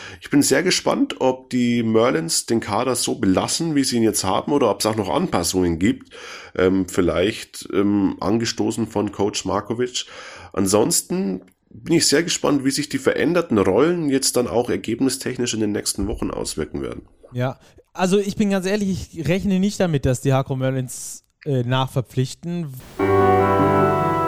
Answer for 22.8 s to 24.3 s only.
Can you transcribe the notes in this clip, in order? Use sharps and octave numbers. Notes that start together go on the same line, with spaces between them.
G2 F#4
B3
G3 E4
D3
F#4
E3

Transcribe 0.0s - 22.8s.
Ich bin sehr gespannt, ob die Merlins den Kader so belassen, wie sie ihn jetzt haben, oder ob es auch noch Anpassungen gibt. Ähm, vielleicht ähm, angestoßen von Coach Markovic. Ansonsten bin ich sehr gespannt, wie sich die veränderten Rollen jetzt dann auch ergebnistechnisch in den nächsten Wochen auswirken werden. Ja, also ich bin ganz ehrlich, ich rechne nicht damit, dass die Hakro Merlins äh, nachverpflichten,